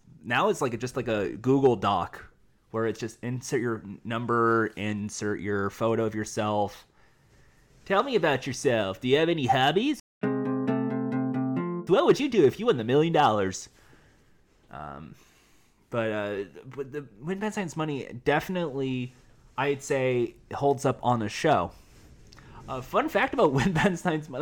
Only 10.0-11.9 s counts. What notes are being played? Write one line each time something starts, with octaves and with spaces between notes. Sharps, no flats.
C3 G#3
C3
C3 A3
C3
C3
C3
F3